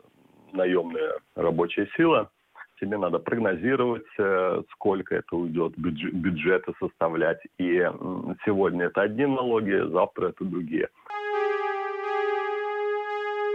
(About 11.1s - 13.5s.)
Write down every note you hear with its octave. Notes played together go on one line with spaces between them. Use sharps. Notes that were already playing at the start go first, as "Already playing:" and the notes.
Already playing: G#4
G4
G#4
G#4